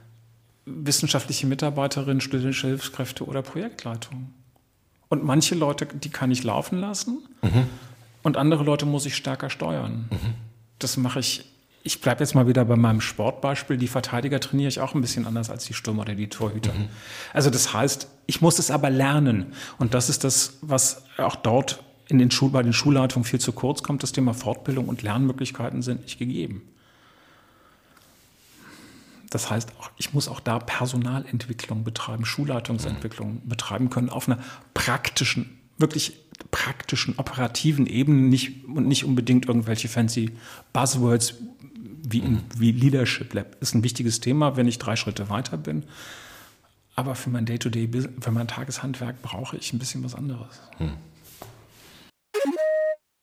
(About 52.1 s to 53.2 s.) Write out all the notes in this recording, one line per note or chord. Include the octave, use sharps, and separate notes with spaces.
G#4
C#5
C#4
F4
D#5